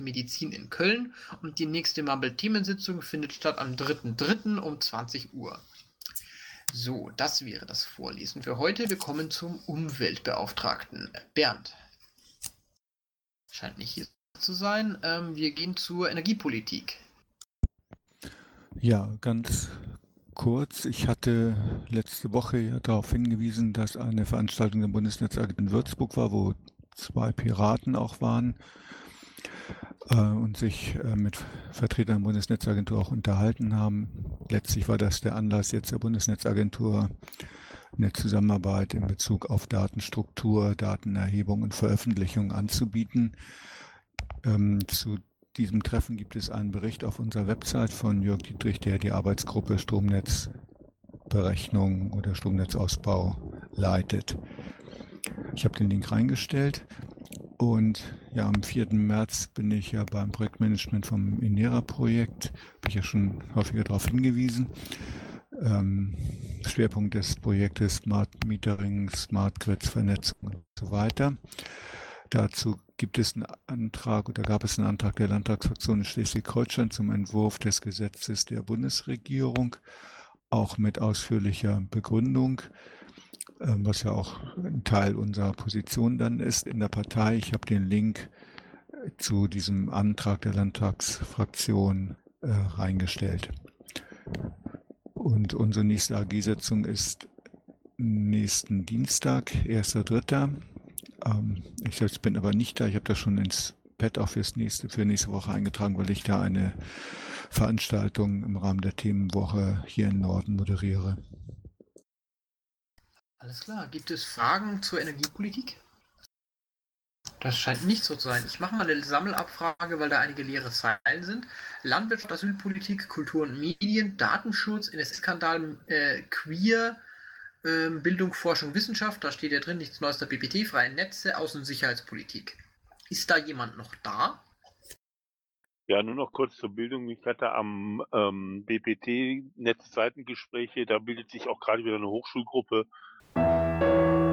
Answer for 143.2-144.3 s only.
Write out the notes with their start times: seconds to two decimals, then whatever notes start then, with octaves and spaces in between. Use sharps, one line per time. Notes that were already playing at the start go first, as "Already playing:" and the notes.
143.36 E2 E5
143.81 E3 C#5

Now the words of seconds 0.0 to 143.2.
Medizin in Köln und die nächste Mumble-Themensitzung findet statt am 3.3. um 20 Uhr. So, das wäre das Vorlesen für heute. Wir kommen zum Umweltbeauftragten. Bernd. Scheint nicht hier zu sein. Ähm, wir gehen zur Energiepolitik. Ja, ganz kurz. Ich hatte letzte Woche ja darauf hingewiesen, dass eine Veranstaltung der Bundesnetzagentur in Würzburg war, wo zwei Piraten auch waren äh, und sich äh, mit Vertretern der Bundesnetzagentur auch unterhalten haben. Letztlich war das der Anlass jetzt der Bundesnetzagentur, eine Zusammenarbeit in Bezug auf Datenstruktur, Datenerhebung und Veröffentlichung anzubieten. Ähm, zu diesem Treffen gibt es einen Bericht auf unserer Website von Jörg Dietrich, der die Arbeitsgruppe Stromnetzberechnung oder Stromnetzausbau leitet. Ich habe den Link reingestellt und ja, am 4. März bin ich ja beim Projektmanagement vom Inera-Projekt, habe ich ja schon häufiger darauf hingewiesen. Ähm, Schwerpunkt des Projektes Smart Metering, Smart Grids, Vernetzung und so weiter. Dazu gibt es einen Antrag oder gab es einen Antrag der Landtagsfraktion in Schleswig-Holstein zum Entwurf des Gesetzes der Bundesregierung, auch mit ausführlicher Begründung. ähm, was ja auch ein Teil unserer Position dann ist in der Partei. Ich habe den Link äh, zu diesem Antrag der Landtagsfraktion äh, reingestellt. Und unsere nächste AG-Sitzung ist nächsten Dienstag, 1.3. Ähm, ich selbst bin aber nicht da. Ich habe das schon ins Pad auch fürs nächste, für nächste Woche eingetragen, weil ich da eine Veranstaltung im Rahmen der Themenwoche hier im Norden moderiere. Alles klar. Gibt es Fragen zur Energiepolitik? Das scheint nicht so zu sein. Ich mache mal eine Sammelabfrage, weil da einige leere Zeilen sind. Landwirtschaft, Asylpolitik, Kultur und Medien, Datenschutz, NSS-Skandal, äh, Queer, äh, Bildung, Forschung, Wissenschaft, da steht ja drin, nichts Neues der BPT, freie Netze, Außen- und Sicherheitspolitik. Ist da jemand noch da? Ja, nur noch kurz zur Bildung. Ich hatte am ähm, BPT Netzseitengespräche, da bildet sich auch gerade wieder eine Hochschulgruppe